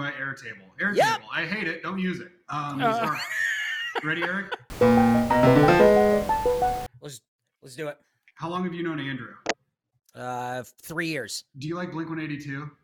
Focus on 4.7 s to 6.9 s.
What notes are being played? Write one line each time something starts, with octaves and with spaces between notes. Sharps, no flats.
A#2 B4
G5
D#5
B2 A#5
C3
B4
D3
F3 G5
G#3 B4
F#5
D5
A5
B4
F#5